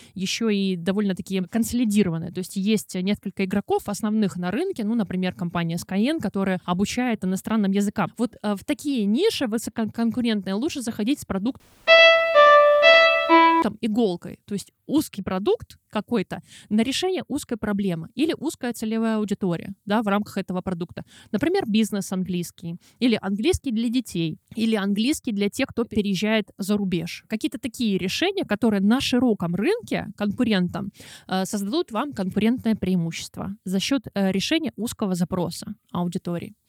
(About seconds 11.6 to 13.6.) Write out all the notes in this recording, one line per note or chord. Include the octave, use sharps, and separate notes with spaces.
E5
D5
E5
E4